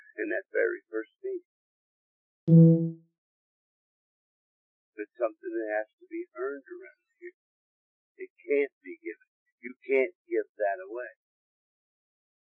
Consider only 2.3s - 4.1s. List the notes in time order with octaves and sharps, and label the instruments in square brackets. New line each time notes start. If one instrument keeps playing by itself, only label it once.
[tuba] E3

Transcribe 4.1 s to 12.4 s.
It's something that has to be earned around here. It can't be given. You can't give that away.